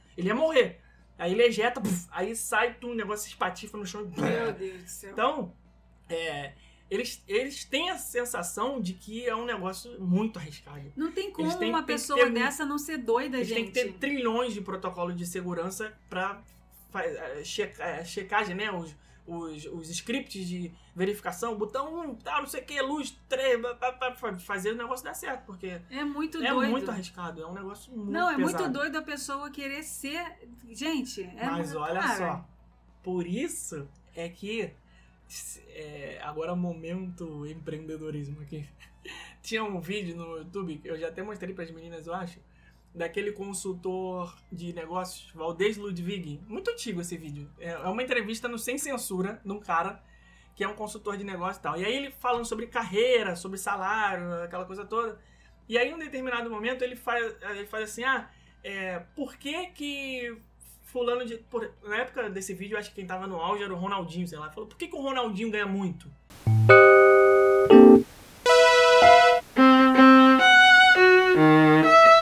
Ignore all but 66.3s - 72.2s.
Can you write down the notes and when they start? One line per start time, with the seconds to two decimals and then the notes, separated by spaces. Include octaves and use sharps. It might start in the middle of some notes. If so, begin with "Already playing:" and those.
66.47 A2
66.69 G4 C5 D#5 D#6 F#6 C#7
67.70 A#3 C4 D4 G4 A4
68.46 B4 E5
69.02 F5
69.57 C4
69.95 C4
70.41 F#5
70.98 F#4
71.38 D#3
71.85 E5